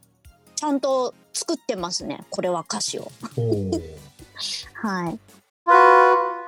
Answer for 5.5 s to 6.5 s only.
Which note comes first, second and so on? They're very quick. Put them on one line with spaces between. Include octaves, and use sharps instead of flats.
F4 B4 F#4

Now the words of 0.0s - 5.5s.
ちゃんと作ってますね。これは歌詞を。はい。